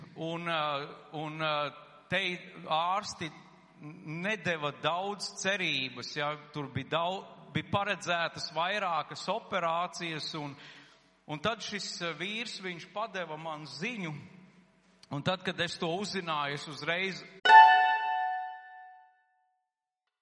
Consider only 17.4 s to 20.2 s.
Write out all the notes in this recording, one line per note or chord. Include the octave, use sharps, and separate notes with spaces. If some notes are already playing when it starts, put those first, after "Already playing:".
F#5 A5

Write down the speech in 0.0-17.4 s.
un, uh, un te ārsti nedeva daudz cerības, ja tur bija, daudz, bija paredzētas vairākas operācijas, un, un tad šis uh, vīrs, viņš padeva man ziņu, un tad, kad es to uzzināju, es uzreiz